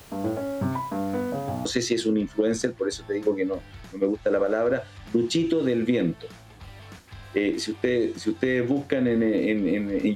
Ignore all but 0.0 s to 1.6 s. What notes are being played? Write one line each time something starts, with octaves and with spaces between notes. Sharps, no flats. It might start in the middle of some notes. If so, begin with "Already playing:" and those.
G2
A2
C#4
C3
B5
G2
B3
C#3
B1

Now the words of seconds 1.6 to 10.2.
sé si es un influencer, por eso te digo que no, no me gusta la palabra. Luchito del Viento. Eh, si, usted, si ustedes buscan en,